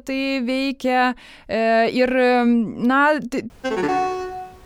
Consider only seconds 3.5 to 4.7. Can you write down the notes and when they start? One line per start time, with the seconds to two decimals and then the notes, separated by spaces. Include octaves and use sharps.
3.64 C4
3.70 A3
3.76 F#3
3.82 D3
3.88 F#4